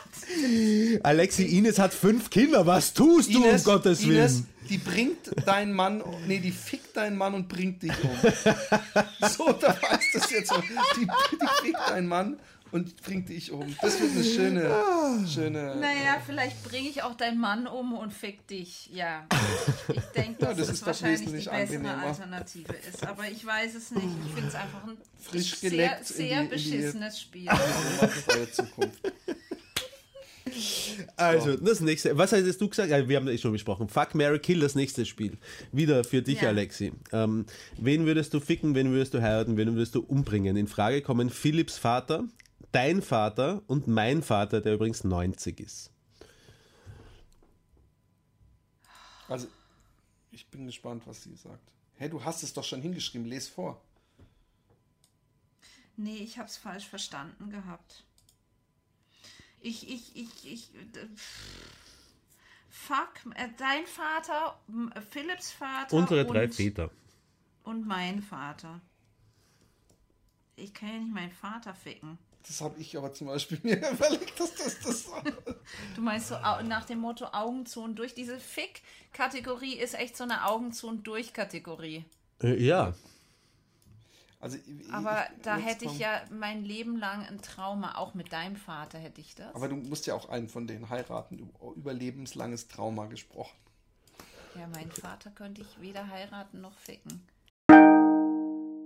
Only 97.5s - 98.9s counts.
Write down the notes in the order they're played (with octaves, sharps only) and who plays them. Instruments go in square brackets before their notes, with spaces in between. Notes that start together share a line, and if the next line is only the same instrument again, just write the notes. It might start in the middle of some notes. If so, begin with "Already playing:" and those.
[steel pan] D#4 F#5 G5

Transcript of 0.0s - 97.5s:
Alexi Ines hat fünf Kinder. Was tust du, um Gottes Willen? Ines, die bringt deinen Mann, nee, die fickt deinen Mann und bringt dich um. so, da weißt du es jetzt so. Die, die fickt deinen Mann und bringt dich um. Das wird eine schöne, schöne. naja, vielleicht bringe ich auch deinen Mann um und fick dich. Ja, ich denke, Ja, dass das das, ist wahrscheinlich die bessere angenehmer. Alternative ist. Aber ich weiß es nicht. Ich finde es einfach ein Frisch sehr, sehr die- in die- beschissenes Spiel. Eure Zukunft. Also, das nächste. Was hättest du gesagt? Wir haben das eh schon besprochen. Fuck, Mary Kill, das nächste Spiel. Wieder für dich, Ja. Alexi. Ähm, wen würdest du ficken, wen würdest du heiraten, wen würdest du umbringen? In Frage kommen Philipps Vater, dein Vater und mein Vater, der übrigens 90 ist. Also, ich bin gespannt, was sie sagt. Hä, du hast es doch schon hingeschrieben, les vor. Nee, ich habe es falsch verstanden gehabt. Ich, ich, ich, ich. Fuck, äh, dein Vater, Philipps Vater. Unsere drei und, Väter. Und mein Vater. Ich kann ja nicht meinen Vater ficken. Das habe ich aber zum Beispiel mir überlegt, dass das das. Du meinst so nach dem Motto Augen zu und durch. Diese Fick-Kategorie ist echt so eine Augen zu und durch Kategorie. Äh, ja. Also, Aber ich- da hätte ich ja mein Leben lang ein Trauma. Auch mit deinem Vater hätte ich das. Aber du musst ja auch einen von denen heiraten. Über überlebenslanges Trauma gesprochen. ja, meinen Vater könnte ich weder heiraten noch ficken.